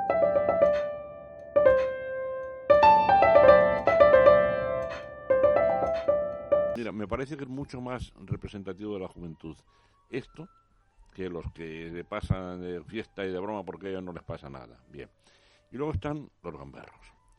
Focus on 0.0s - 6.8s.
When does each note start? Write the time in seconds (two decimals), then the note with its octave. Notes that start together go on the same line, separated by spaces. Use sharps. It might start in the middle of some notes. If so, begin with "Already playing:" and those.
Already playing: G5
0.10 E5
0.22 D5
0.36 D5
0.49 E5
0.62 D5
1.56 D5
1.66 C5
2.70 D5
2.83 A5
3.09 G5
3.22 E5
3.35 D5
3.43 C5
3.48 D5
3.87 E5
4.00 D5
4.13 C5
4.26 D5
5.30 C5
5.43 D5
5.56 E5
5.69 G5
5.82 E5
6.08 D5
6.52 D5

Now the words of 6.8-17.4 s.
Mira, me parece que es mucho más representativo de la juventud esto que los que le pasan de fiesta y de broma porque a ellos no les pasa nada. Bien. Y luego están los gamberros.